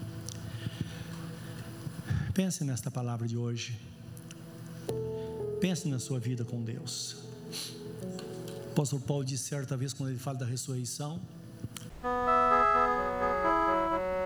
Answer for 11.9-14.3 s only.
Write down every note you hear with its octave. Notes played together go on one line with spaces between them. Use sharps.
B3
E5
G#4
B3
F#3
G#4
E4
F#3
F#3